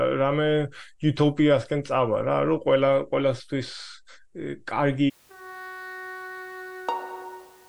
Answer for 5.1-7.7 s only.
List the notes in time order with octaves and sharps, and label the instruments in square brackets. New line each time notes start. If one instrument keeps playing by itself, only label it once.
[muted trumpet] F#4
[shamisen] A#5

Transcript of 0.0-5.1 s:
რამე utopia-სკენ წავა რა, რომ ყველა ყველასთვის კარგი